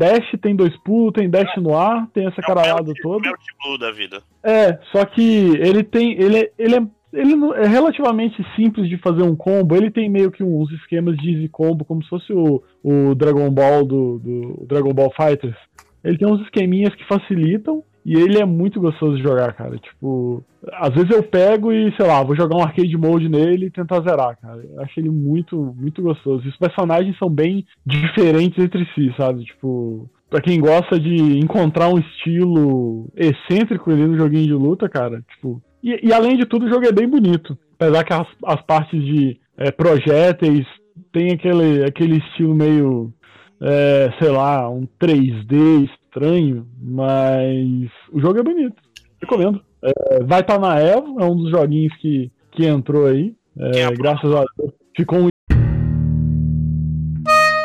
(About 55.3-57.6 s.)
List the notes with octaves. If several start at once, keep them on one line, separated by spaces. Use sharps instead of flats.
D#2 A#2
D#5